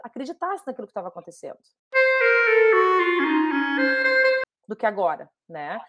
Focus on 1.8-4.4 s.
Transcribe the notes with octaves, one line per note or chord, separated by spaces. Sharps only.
C5
A#4
A4
F#4
F4
C#4
D#4
C#4
C5
C5
C5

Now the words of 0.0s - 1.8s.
acreditasse naquilo que estava acontecendo